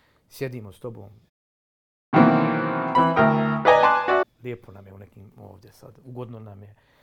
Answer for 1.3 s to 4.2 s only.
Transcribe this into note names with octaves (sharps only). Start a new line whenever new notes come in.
B2 D#3 E3 F#3 A#3 C4
E3 C4 B5
D2 E4 A#4 G5 D#6
B4 D5 D#5 G#5 A#5
G#5 A5 C6 D6 F#6
F#4 D5 E5